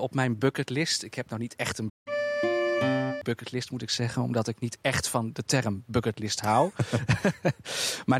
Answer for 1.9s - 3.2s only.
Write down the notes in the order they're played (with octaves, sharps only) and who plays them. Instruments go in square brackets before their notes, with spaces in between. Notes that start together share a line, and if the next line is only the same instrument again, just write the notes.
[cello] D5
[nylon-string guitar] F4
C3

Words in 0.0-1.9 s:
op mijn bucketlist. Ik heb nou niet echt een